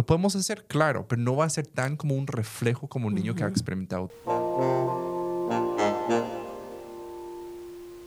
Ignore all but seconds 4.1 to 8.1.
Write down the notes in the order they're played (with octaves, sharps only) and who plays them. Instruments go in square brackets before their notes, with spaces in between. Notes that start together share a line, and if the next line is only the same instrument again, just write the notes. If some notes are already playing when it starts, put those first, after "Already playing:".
Already playing: [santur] A#4
[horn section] A#2 [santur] F3 A#3 D#4
[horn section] C3
[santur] F3 A#3 F4
[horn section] A#2 [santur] D4 G4 A#4
[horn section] G#2
[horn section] A#2 [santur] G3 C4 F4 C5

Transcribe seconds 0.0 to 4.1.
podemos hacer, claro, pero no va a ser tan como un reflejo como un niño que ha experimentado